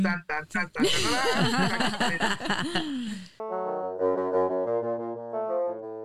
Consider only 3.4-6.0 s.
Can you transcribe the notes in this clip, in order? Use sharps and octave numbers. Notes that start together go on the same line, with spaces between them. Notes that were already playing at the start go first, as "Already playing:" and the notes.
Already playing: A3
F#3
D#3
F#2
F#2
F#2
F#2
F#2
A#2
A#2
A#2
A#2
A3
F3
A2
A2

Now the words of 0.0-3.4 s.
tan, tan, tan, tan, tan, tan, tan, tan.